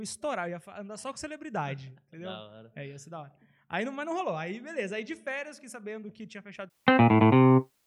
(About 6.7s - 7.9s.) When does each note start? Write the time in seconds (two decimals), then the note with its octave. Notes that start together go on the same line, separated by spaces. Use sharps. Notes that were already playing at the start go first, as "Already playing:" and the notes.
6.88 C4
6.99 A#2
7.10 A2
7.21 A2
7.32 C3